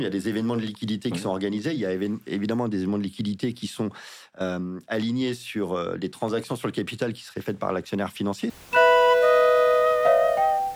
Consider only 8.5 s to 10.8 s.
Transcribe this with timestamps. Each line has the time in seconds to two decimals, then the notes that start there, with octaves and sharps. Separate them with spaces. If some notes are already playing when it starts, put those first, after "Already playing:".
8.73 B4 E5 B5 F#6 E7
9.22 D#5
10.05 C#5 E5 F5
10.37 G5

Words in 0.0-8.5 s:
Il y a des événements de liquidité qui sont organisés. Il y a évidemment des événements de liquidité qui sont euh, alignés sur euh, les transactions sur le capital qui seraient faites par l'actionnaire financier.